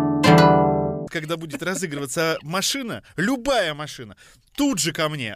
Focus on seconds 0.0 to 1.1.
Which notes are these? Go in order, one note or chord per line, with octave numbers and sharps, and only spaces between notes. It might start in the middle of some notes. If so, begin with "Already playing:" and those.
Already playing: E2 D3 A3
E2 D3 G3 B3 D4 C5
B4